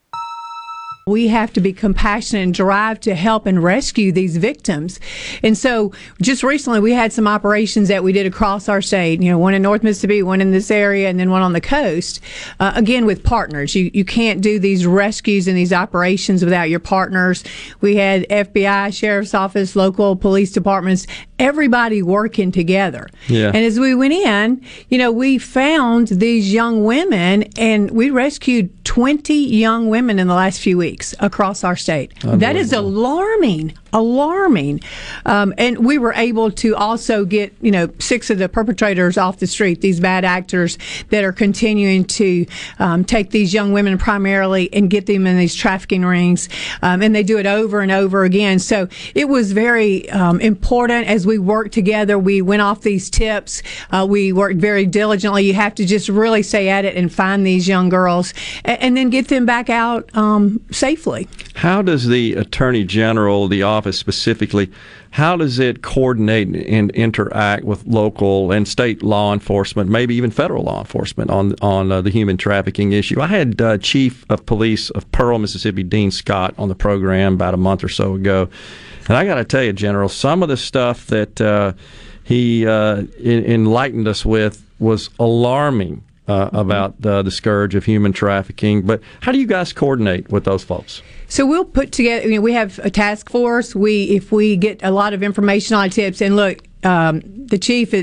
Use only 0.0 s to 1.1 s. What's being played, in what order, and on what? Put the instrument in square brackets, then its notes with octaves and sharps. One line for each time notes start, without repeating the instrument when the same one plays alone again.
[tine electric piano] A#5 [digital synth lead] E6